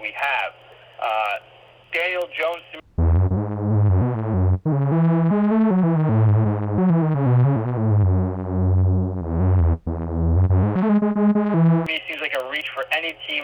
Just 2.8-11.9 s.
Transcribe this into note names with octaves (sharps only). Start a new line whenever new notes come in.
E2
F#2
F#2
G#2
A2
G#2
F#2
B2
A2
F#2
D#3
C#3
E3
G#3
A3
F#3
E3
D#3
A2
G#2
A2
G#2
F#3
E3
D#3
C#3
B2
C#3
A2
B2
A2
G#2
F#2
E2
F#2
E2
E2
F#2
F#2
G#2
F#3
A3
G#3
G#3
G#3
G#3
E3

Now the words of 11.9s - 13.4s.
me seems like a reach for any team